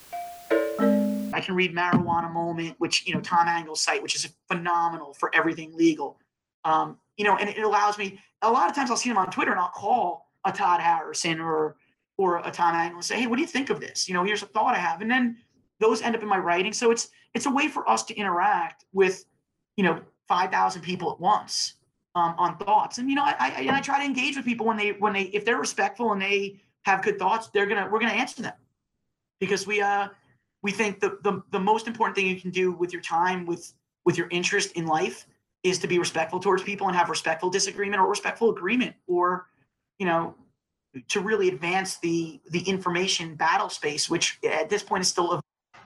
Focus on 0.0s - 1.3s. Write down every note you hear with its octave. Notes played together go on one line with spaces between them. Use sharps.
F5
E4 A4 A#4 C#5 D5 E5
G#3 C4 A#4 D5